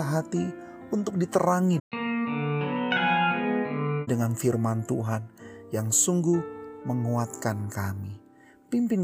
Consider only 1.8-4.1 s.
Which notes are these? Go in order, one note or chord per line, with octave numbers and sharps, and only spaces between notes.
A#3
D3
F#3 B3
F#5
F3 F5 G#5
G#3 B3
D3